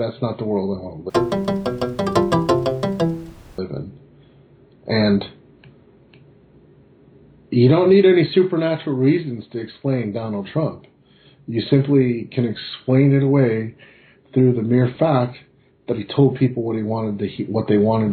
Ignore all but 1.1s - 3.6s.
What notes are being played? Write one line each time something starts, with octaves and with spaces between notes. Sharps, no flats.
B2 F4 A4
G3
G3
B2
B2
G3
G4
G3 F4 A4
E3 G4 B4
C3 F4 A4
C3
G3
E3